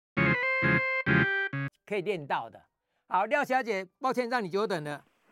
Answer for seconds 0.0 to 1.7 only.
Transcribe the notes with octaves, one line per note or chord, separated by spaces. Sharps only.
E2 C#3 F3 G#3 C#5
C5
B4
C5
E2 C#3 F3 G#3
E2 C#3 F3 G#3 G4
C#3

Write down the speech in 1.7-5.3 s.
可以练到的。好，廖小姐，抱歉让你久等了。